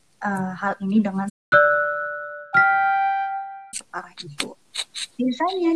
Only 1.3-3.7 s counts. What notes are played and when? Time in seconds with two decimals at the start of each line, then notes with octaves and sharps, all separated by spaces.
1.52 D5 E6 F#6
2.54 G5 F6 B6